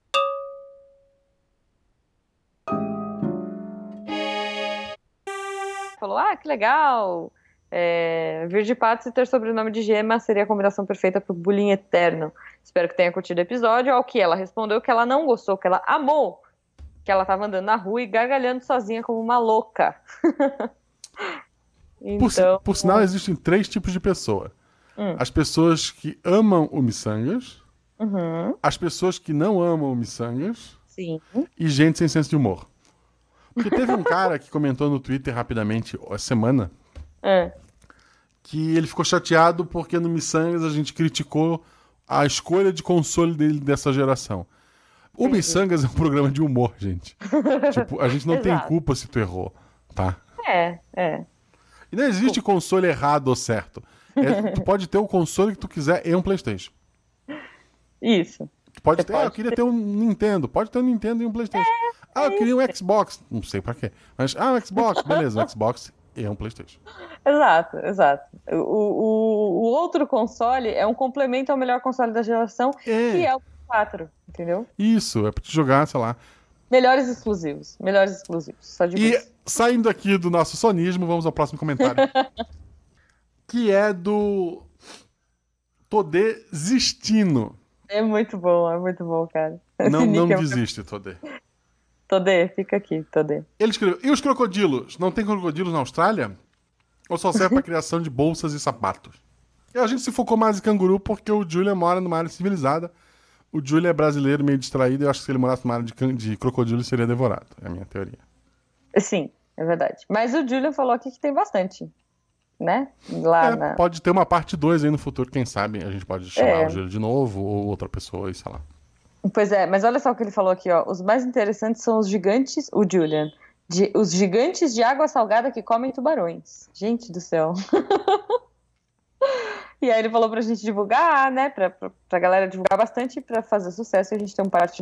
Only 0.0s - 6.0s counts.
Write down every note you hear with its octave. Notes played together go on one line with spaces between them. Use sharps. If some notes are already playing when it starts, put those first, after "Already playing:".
C#5 D6 D#6 E7 F7
A1 G#3 G4 E5 D#6
F#3 D4 F4
D#4 G#4 C#5 D#5
G4